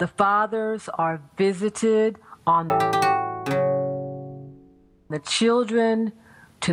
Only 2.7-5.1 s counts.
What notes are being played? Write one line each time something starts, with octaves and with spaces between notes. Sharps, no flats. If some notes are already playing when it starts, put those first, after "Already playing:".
Already playing: A2 E3 G3 A4
G4
G4
F#4
C#3 F#3